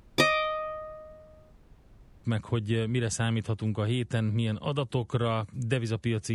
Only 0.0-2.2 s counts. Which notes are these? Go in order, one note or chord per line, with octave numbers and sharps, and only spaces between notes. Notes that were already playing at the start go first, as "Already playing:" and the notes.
D#5 D6